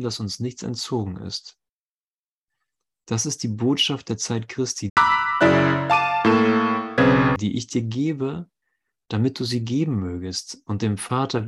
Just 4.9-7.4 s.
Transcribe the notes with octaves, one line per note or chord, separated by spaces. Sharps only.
A#5 B5 D6 E6 F#6 B6
F#2 C#3 E4 D5 E5 F#6
F5 A5 D6 D#7
A2 A#3 A4 E7
B1 C#3 C4 B4 G#6